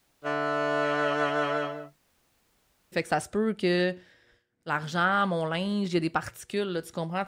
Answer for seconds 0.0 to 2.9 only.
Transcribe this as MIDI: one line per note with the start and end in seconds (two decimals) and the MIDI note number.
0.25 1.85 50
0.25 1.85 76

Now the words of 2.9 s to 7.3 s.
Fait que ça se peut que l'argent, mon linge, il y a des particules, tu comprends?